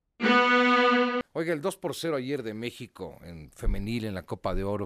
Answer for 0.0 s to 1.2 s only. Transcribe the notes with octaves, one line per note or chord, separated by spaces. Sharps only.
B3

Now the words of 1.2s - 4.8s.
Oiga, el 2 por 0 ayer de México en femenil en la Copa de Oro